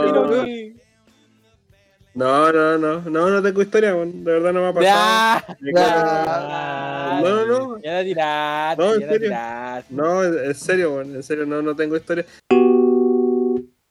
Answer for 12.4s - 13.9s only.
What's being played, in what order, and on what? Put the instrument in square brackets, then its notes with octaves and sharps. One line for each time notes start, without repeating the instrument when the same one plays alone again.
[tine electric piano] B3 F#4 G4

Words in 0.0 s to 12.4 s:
que. No, no, no, no, no tengo historia, weón. De verdad no me ha pasado. Ya, Me ya, No, no. Ya la tiraste, No, en ya la serio. tiraste. No, en serio, weón, en serio, no, no tengo historia.